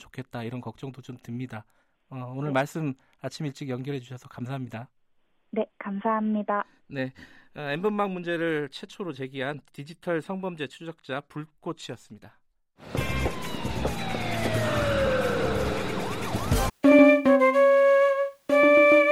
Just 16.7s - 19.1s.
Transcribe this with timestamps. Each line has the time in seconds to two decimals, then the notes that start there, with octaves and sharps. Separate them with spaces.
16.84 C#4 D5
16.91 D4
16.99 C#4
17.26 C4 C#5
17.40 C5
17.54 C#5
18.49 C#4 D5
18.63 D4
18.77 D#4
18.92 D#4